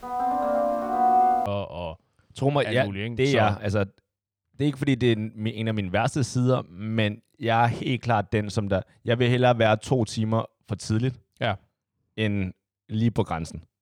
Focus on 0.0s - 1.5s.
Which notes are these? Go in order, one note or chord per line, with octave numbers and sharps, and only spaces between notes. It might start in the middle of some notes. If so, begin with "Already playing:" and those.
B3
C4
D4
A#3
C4
F4
F#4
B3
F#4
F5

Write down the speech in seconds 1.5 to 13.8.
Og, Tro mig, ja, muligt, ikke? det er Så- jeg. Altså, det er ikke, fordi det er en, en af mine værste sider, men jeg er helt klart den, som der... Jeg vil hellere være to timer for tidligt, Ja. end lige på grænsen.